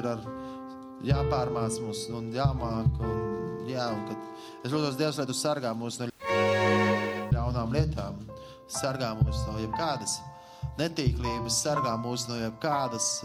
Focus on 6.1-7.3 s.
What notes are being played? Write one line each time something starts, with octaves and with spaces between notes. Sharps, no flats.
G#2 F#4 A#4 C#5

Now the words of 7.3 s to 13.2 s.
ļaunām lietām, sargā mūs no jebkādas netīklības, sargā mūs no jebkādas